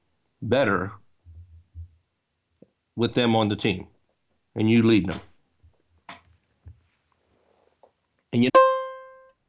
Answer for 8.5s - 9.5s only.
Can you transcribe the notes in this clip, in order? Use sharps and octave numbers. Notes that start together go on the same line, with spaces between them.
C5